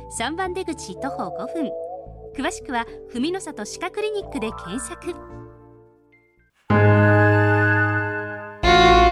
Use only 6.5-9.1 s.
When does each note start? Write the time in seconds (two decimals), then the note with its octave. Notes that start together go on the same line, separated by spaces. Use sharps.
6.70 G#2 G#3 G#4 A5 F#6
8.63 A1 F4 F#4